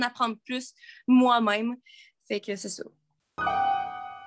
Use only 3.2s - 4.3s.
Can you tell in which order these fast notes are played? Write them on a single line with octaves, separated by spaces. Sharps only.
D#6 F#6 D6 F#5 G5